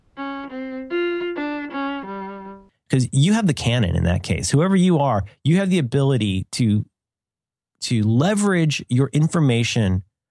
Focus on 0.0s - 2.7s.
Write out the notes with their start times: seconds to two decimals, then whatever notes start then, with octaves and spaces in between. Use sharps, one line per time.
0.17 C#4
0.50 C4
0.90 F4
1.35 D4
1.72 C#4
2.05 G3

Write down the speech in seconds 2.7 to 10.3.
because you have the canon in that case. Whoever you are, you have the ability to to leverage your information